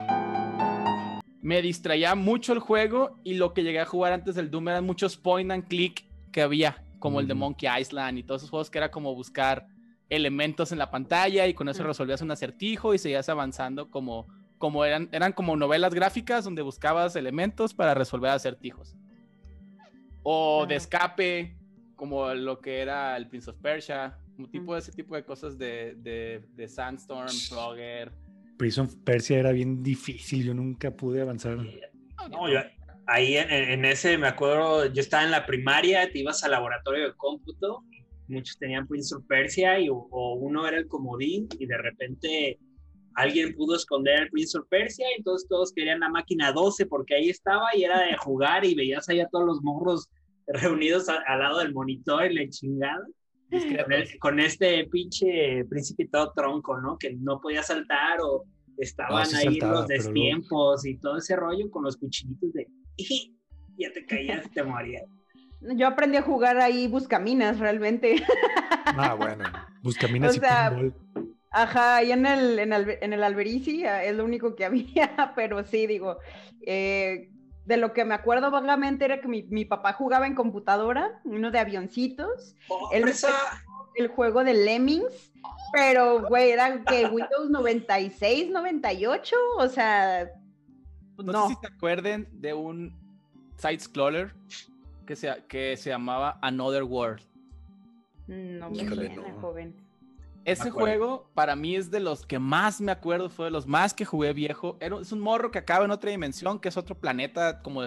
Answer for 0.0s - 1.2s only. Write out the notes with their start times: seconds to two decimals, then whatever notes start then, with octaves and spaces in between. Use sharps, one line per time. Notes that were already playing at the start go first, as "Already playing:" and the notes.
Already playing: A2 F#5
0.09 F3 G#3 B3 G5
0.34 A2 G5
0.59 F3 G#3 B3 A5
0.85 G#2 A#5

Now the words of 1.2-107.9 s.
me distraía mucho el juego y lo que llegué a jugar antes del Doom eran muchos point and click que había, como el de Monkey Island y todos esos juegos que era como buscar elementos en la pantalla y con eso resolvías un acertijo y seguías avanzando como, como eran, eran como novelas gráficas donde buscabas elementos para resolver acertijos. O de escape, como lo que era el Prince of Persia, como tipo de ese tipo de cosas de, de, Sandstorm, Frogger. Prince of Persia era bien difícil, yo nunca pude avanzar. No, yo, ahí en, ese me acuerdo, yo estaba en la primaria, te ibas al laboratorio de cómputo, muchos tenían Prince of Persia y, o uno era el comodín y de repente alguien pudo esconder el Prince of Persia y entonces todos querían la máquina 12 porque ahí estaba y era de jugar y veías ahí a todos los morros reunidos a- al lado del monitor y la chingada. Con, el- con este pinche príncipe todo tronco, ¿no? Que no podía saltar o estaban sí ahí saltaba, los destiempos y todo ese rollo con los cuchillitos de ya te caías, te morías. Yo aprendí a jugar ahí buscaminas realmente. Ah, bueno. Buscaminas O y sea, pinball. Ajá, ahí en el, en el, en el Alberici ah, es lo único que había, pero sí, digo, eh, de lo que me acuerdo vagamente era que mi, mi papá jugaba en computadora, uno de avioncitos, ¡Oh, El- presa! el juego de Lemmings, pero, güey, era que Windows 96, 98, o sea, no, No. sé si se acuerden de un side-scroller que se, que se llamaba Another World. no me Híjole, suena, no. joven. Ese juego para mí es de los que más me acuerdo, fue de los más que jugué viejo. Era, es un morro que acaba en otra dimensión, que es otro planeta como de